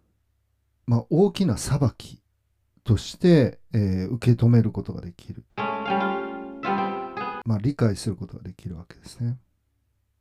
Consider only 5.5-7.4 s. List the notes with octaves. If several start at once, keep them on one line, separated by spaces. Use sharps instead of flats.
G#3 A3 C#4
G3 C#4 F5
F4 F5
G3 B3 F4 E5
C4
B3 G#4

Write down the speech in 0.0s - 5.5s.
まあ、大きな裁きとして、えー、受け止めることができる。